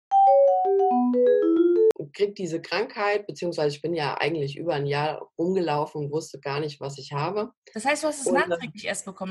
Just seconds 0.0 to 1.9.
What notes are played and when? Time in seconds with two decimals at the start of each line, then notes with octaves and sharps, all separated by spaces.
0.11 G5
0.27 C#5
0.48 F#5
0.65 G4
0.79 F#5
0.91 B3
1.14 B4
1.26 G#4
1.42 E4
1.56 F4
1.76 A4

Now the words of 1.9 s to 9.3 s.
kriege diese Krankheit, beziehungsweise ich bin ja eigentlich über ein Jahr rumgelaufen und wusste gar nicht, was ich habe. Das heißt, du hast es und, nachträglich erst bekommen.